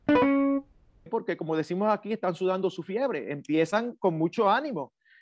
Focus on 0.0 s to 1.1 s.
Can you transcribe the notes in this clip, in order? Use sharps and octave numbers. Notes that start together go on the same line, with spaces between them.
D4
B4
C#4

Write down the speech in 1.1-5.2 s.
Porque como decimos aquí, están sudando su fiebre, empiezan con mucho ánimo,